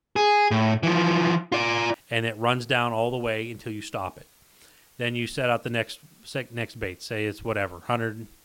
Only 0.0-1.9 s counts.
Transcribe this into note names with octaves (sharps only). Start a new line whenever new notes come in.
G#4
A2
E3 F3
F4 D5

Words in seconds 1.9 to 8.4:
and it runs down all the way until you stop it. Then you set out the next next bait. Say it's whatever 100